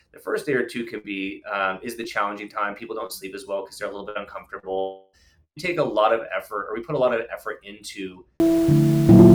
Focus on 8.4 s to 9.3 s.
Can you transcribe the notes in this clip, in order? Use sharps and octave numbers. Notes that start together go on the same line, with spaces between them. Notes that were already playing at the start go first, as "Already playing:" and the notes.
Already playing: E4
D3 F3 A3
A#2 F#3 A#3 E4
F4